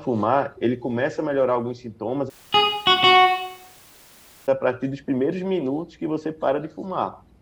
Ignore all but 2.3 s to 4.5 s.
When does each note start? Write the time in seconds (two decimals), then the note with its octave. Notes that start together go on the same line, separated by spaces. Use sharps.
2.54 G#4
2.87 F#4
3.04 F#4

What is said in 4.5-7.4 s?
a partir dos primeiros minutos que você para de fumar.